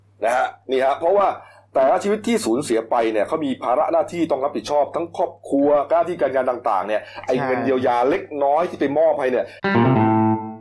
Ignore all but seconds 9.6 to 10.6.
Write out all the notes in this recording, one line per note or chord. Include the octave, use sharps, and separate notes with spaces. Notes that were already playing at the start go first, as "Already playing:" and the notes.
G3
A#2
C3
A2